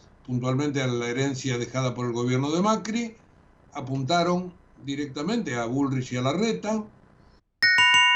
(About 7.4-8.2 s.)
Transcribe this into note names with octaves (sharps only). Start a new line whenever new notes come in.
F#6 A#6 C#7
B5 C#7 F7
B5 C#7 F7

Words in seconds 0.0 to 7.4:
Puntualmente a la herencia dejada por el gobierno de Macri, apuntaron directamente a Bullrich y a Larreta,